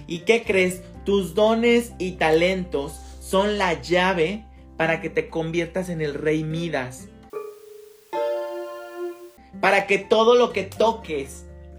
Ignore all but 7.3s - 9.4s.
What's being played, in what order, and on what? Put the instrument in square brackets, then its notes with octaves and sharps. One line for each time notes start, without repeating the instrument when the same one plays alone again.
[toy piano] G#4 A4
[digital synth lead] F4 [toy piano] A#4 D5 A5